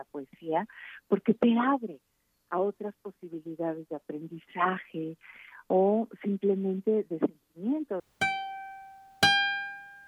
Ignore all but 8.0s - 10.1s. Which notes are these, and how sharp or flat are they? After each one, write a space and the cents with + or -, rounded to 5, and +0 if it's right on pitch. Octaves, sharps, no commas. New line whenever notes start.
G5 -15
G5 +35